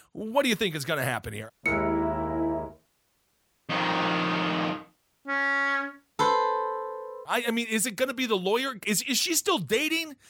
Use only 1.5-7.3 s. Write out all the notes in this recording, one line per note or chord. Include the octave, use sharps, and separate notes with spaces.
D#2 G#3 E4 A#4 E5 C#7
F2 D#3
C#4
A4 B4 C5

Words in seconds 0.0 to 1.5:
What do you think is going to happen here?